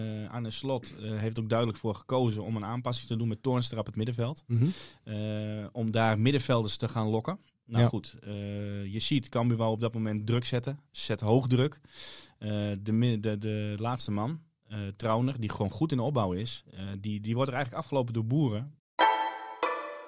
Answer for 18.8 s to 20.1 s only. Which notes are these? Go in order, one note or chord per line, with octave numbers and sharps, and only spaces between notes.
A4 G5 B5
B4 D5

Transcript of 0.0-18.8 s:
Arne Slot heeft ook duidelijk voor gekozen om een aanpassing te doen met Toornstra op het middenveld. Mhm. Om daar middenvelders te gaan lokken. Nou Ja. goed, eh, je ziet Cambuur wou op dat moment druk zetten. Zet hoog druk. Eh, de, de, de laatste man, eh Trauner, die gewoon goed in de opbouw is. die, die wordt er eigenlijk afgelopen door boeren.